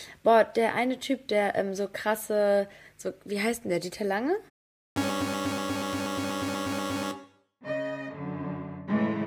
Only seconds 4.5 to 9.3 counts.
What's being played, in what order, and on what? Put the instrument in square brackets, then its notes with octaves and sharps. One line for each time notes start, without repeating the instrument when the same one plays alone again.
[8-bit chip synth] G2 C#4
[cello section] C#3 D#5
F#2 D3
A2 C#3 E3 G#3 A3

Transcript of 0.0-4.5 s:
Boah, der eine Typ, der ähm, so krasse, so, wie heißt denn der, Dieter Lange?